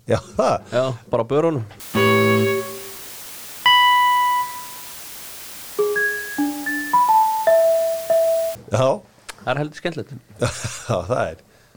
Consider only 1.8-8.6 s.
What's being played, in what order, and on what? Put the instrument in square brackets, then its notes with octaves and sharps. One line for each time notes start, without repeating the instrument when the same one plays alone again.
[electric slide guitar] A2 B4 [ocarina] G4 [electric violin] C#5
[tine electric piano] B5
[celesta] G#4
G#6
D4
A6
B5
A5
E5
E5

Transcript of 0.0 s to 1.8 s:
Já, það, Já, bara börunum.